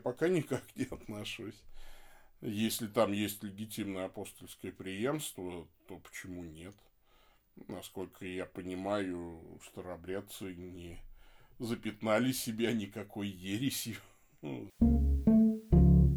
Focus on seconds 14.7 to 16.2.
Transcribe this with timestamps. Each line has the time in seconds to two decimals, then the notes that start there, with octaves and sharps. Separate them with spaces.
14.81 C#2 C#3 A#3
15.27 A3
15.72 C#2 C#3 F3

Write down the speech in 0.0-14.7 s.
пока никак не отношусь. Если там есть легитимное апостольское преемство, то почему нет? Насколько я понимаю, старобрядцы не запятнали себя никакой ересью. Ну,